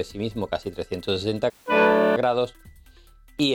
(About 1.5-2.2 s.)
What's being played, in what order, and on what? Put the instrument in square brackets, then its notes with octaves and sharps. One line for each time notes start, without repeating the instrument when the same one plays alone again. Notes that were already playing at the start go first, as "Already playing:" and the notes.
[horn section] A2 F#3 A3 D4 B4